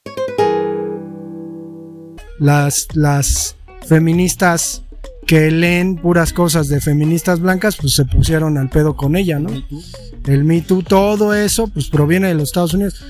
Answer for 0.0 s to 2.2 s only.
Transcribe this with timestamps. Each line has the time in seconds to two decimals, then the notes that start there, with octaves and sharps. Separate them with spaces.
0.06 C#5
0.17 C5
0.28 B4
0.38 G2 E3 G3 G#4 A#4